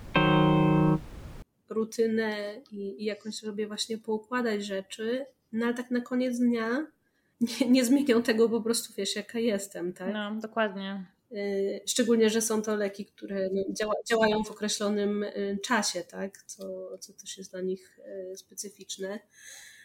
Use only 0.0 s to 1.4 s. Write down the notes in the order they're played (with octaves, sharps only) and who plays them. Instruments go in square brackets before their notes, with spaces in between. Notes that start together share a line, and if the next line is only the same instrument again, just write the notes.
[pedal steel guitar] D#3 F#3 C5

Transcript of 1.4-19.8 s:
rutynę i, i jakoś sobie właśnie poukładać rzeczy, no ale tak na koniec dnia nie, nie zmienią tego po prostu, wiesz, jaka jestem, tak? No, dokładnie. Y, szczególnie, że są to leki, które no, działa, działają w określonym y, czasie, tak? co, co też jest dla nich y, specyficzne.